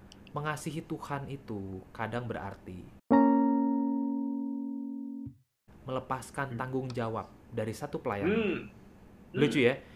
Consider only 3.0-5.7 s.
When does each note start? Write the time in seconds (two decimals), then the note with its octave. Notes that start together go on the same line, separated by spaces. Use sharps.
3.11 A#3 C#4 A#5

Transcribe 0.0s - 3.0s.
mengasihi Tuhan itu kadang berarti